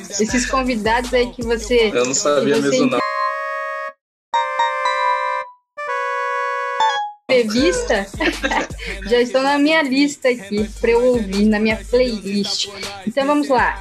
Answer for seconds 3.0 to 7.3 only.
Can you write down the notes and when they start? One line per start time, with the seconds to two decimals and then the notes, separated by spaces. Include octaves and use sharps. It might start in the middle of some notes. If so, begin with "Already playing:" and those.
Already playing: C#5 D#5 C6
4.34 C5 D5 A#5
4.59 A#5
4.85 B5
5.78 D5
5.88 B4 C#5
6.80 A5
6.89 G#5